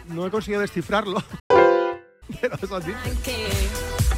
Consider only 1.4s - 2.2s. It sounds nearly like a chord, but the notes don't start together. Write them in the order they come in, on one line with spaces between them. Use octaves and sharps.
B4 G4 F4 C5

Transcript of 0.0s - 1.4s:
No he conseguido descifrarlo,